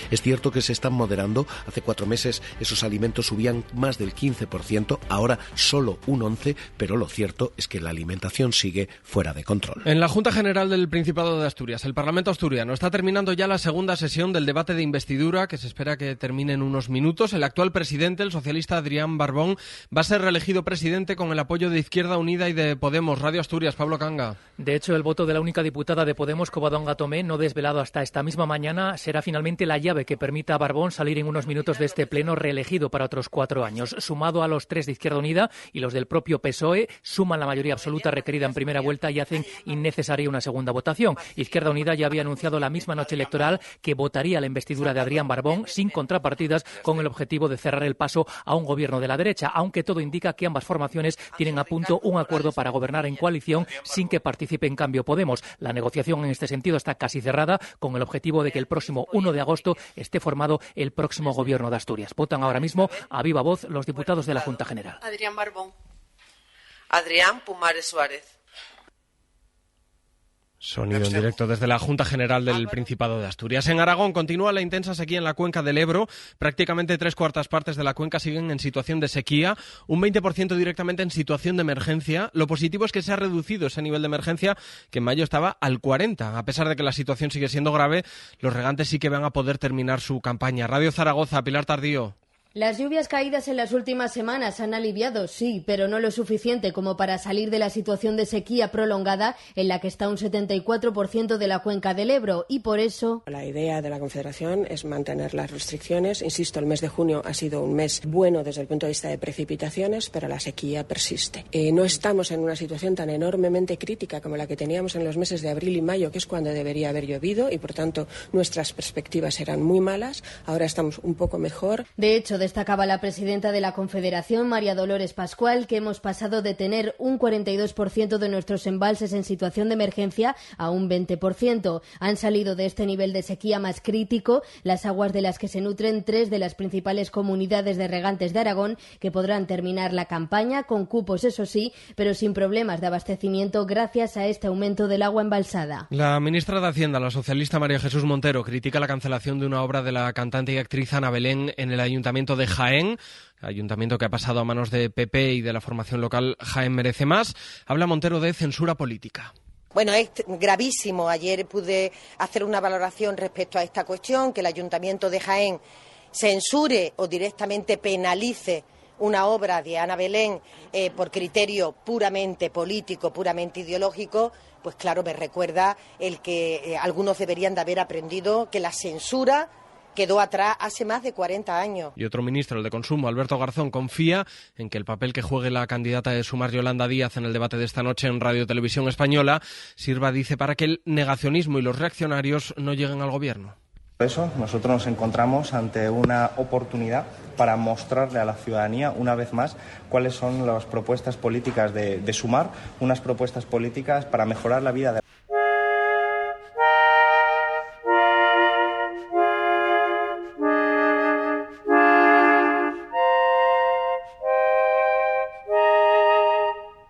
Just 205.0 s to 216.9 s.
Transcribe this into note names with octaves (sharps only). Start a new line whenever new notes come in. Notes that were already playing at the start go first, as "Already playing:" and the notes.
G#4 D5 F5
A#4 D#5 G5
F4 A#4 D5 F5
F4 G#4 D5 F5
D4 G#4 D#5
D4 F4 G#4
C5 F5 A#5
C5 D#5 G5
G#4 D#5 A#5